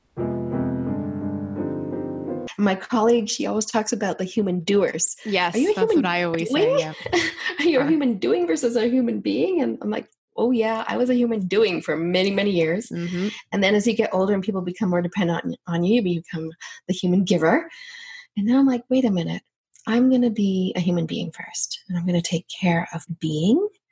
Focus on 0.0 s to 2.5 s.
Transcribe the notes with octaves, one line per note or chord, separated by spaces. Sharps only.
F2 C3 F3 G#3 B3
F2 C3 F3 G#3 B3
G2 D3 G#3
G2 D3 G#3
D3 F3 C4 D#4 G4
D3 F3 C4 D#4 G4
D#3 B3 F4 C5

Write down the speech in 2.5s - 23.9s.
And my colleague, she always talks about the human doers. Yes, are you a that's what I always doing? say. Yeah. are you a human doing versus a human being? And I'm like, oh yeah i was a human doing for many many years. Mm-hmm. and then as you get older and people become more dependent on, on you you become the human giver. And now i'm like wait a minute. I'm going to be a human being first and i'm going to take care of being